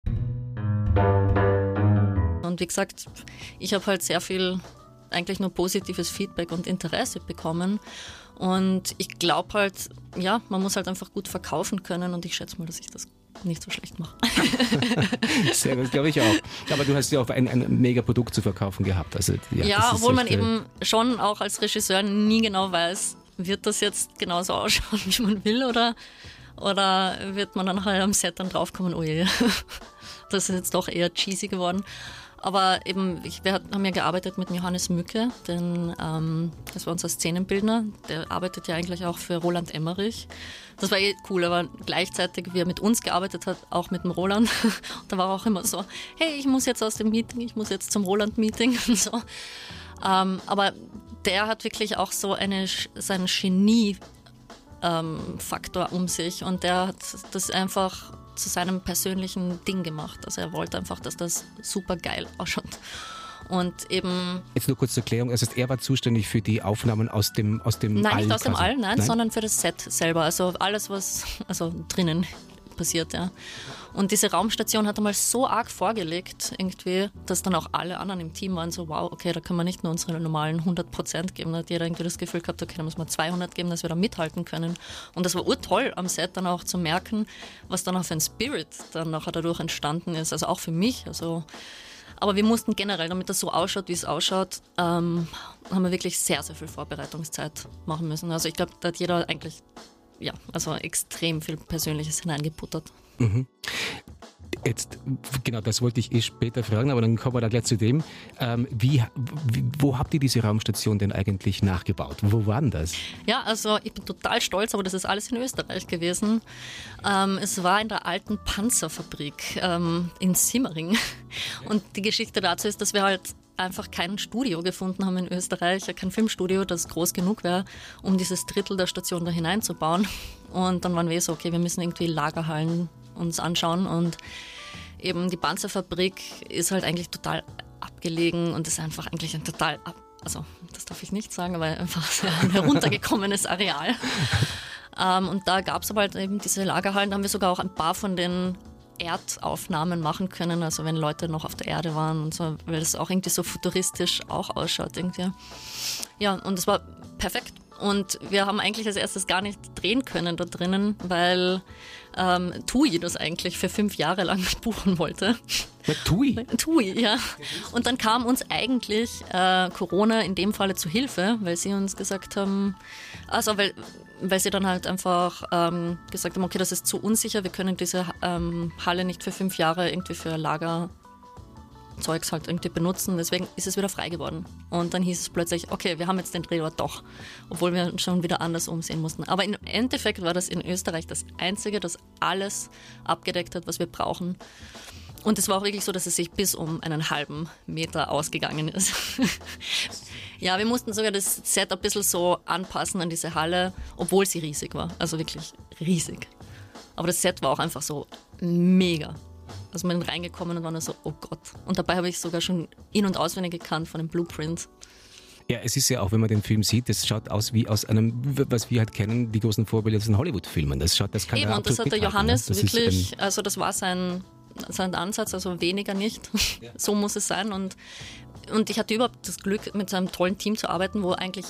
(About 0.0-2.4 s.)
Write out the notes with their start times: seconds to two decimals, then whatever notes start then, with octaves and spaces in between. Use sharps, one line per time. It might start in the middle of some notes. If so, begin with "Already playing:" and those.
0.06 A#2
0.16 B2
0.56 G#2
0.86 E2
0.96 G2
1.29 E2
1.36 G2
1.75 G#2
1.96 G2
2.15 E2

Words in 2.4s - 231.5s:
Und wie gesagt, ich habe halt sehr viel, eigentlich nur positives Feedback und Interesse bekommen. Und ich glaube halt, ja, man muss halt einfach gut verkaufen können. Und ich schätze mal, dass ich das nicht so schlecht mache. Sehr gut, glaube ich auch. Aber du hast ja auch ein, ein mega Produkt zu verkaufen gehabt. Also, ja, ja obwohl man eben schon auch als Regisseur nie genau weiß, wird das jetzt genauso ausschauen, wie man will, oder, oder wird man dann halt am Set dann draufkommen, oh je, das ist jetzt doch eher cheesy geworden. Aber eben, ich, wir haben ja gearbeitet mit Johannes Mücke, denn ähm, das war unser Szenenbildner. Der arbeitet ja eigentlich auch für Roland Emmerich. Das war eh cool, aber gleichzeitig, wie er mit uns gearbeitet hat, auch mit dem Roland. da war auch immer so, hey, ich muss jetzt aus dem Meeting, ich muss jetzt zum Roland-Meeting und so. Ähm, aber der hat wirklich auch so eine, seinen Genie-Faktor ähm, um sich und der hat das einfach zu seinem persönlichen Ding gemacht. Also er wollte einfach, dass das super geil ausschaut. Und eben. Jetzt nur kurz zur Erklärung. Also er war zuständig für die Aufnahmen aus dem aus dem Nein, All. Nein, nicht aus quasi. dem All, nein, nein, sondern für das Set selber. Also alles, was also drinnen passiert, ja. Und diese Raumstation hat einmal so arg vorgelegt, irgendwie, dass dann auch alle anderen im Team waren so, wow, okay, da können wir nicht nur unsere normalen 100 Prozent geben. Da hat jeder irgendwie das Gefühl gehabt, okay, da muss man 200 geben, dass wir da mithalten können. Und das war urtoll am Set dann auch zu merken, was dann auch für ein Spirit dann nachher dadurch entstanden ist. Also auch für mich, also aber wir mussten generell, damit das so ausschaut, wie es ausschaut, ähm, haben wir wirklich sehr, sehr viel Vorbereitungszeit machen müssen. Also ich glaube, da hat jeder eigentlich ja, also extrem viel Persönliches hineingeputtert. Mhm. Jetzt, genau, das wollte ich eh später fragen, aber dann kommen wir da gleich zu dem. Ähm, wie, wo habt ihr diese Raumstation denn eigentlich nachgebaut? Wo war denn das? Ja, also ich bin total stolz, aber das ist alles in Österreich gewesen. Ähm, es war in der alten Panzerfabrik ähm, in Simmering. Und die Geschichte dazu ist, dass wir halt einfach kein Studio gefunden haben in Österreich, kein Filmstudio, das groß genug wäre, um dieses Drittel der Station da hineinzubauen. Und dann waren wir so, okay, wir müssen irgendwie Lagerhallen uns anschauen und eben die Panzerfabrik ist halt eigentlich total abgelegen und ist einfach eigentlich ein total, ab, also das darf ich nicht sagen, aber einfach ein heruntergekommenes Areal. ähm, und da gab es aber halt eben diese Lagerhallen, da haben wir sogar auch ein paar von den Erdaufnahmen machen können, also wenn Leute noch auf der Erde waren und so, weil es auch irgendwie so futuristisch auch ausschaut irgendwie. Ja, und es war perfekt. Und wir haben eigentlich als erstes gar nicht drehen können da drinnen, weil ähm, TUI das eigentlich für fünf Jahre lang buchen wollte. Ja, TUI? TUI, ja. Und dann kam uns eigentlich äh, Corona in dem Falle zu Hilfe, weil sie uns gesagt haben, also weil, weil sie dann halt einfach ähm, gesagt haben, okay, das ist zu unsicher, wir können diese ähm, Halle nicht für fünf Jahre irgendwie für Lager Zeugs halt irgendwie benutzen. Deswegen ist es wieder frei geworden. Und dann hieß es plötzlich, okay, wir haben jetzt den Drehort doch, obwohl wir schon wieder anders umsehen mussten. Aber im Endeffekt war das in Österreich das Einzige, das alles abgedeckt hat, was wir brauchen. Und es war auch wirklich so, dass es sich bis um einen halben Meter ausgegangen ist. ja, wir mussten sogar das Set ein bisschen so anpassen an diese Halle, obwohl sie riesig war. Also wirklich riesig. Aber das Set war auch einfach so mega. Also man reingekommen und war nur so, oh Gott. Und dabei habe ich sogar schon in- und auswendig gekannt von den Blueprints. Ja, es ist ja auch, wenn man den Film sieht, das schaut aus wie aus einem, was wir halt kennen, die großen Vorbilder aus den Hollywood-Filmen. Das schaut, das kann Eben, und das hat der Johannes ne? wirklich, also das war sein, sein Ansatz, also weniger nicht. Ja. So muss es sein. Und, und ich hatte überhaupt das Glück, mit so einem tollen Team zu arbeiten, wo eigentlich